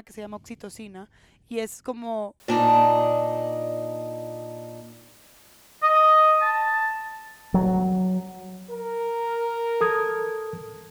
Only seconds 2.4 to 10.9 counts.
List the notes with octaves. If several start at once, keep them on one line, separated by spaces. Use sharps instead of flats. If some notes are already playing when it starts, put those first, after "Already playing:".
A#2 D4 D#4
D#5
A5
F#3
A#4
A4 D#6 G#6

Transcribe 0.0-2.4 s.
que se llama oxitocina y es como